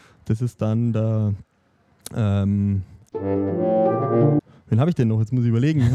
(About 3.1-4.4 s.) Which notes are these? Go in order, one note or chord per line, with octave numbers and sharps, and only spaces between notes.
G2 A4
G2
A2 F3
A#2 G4
C#3
A#2
D3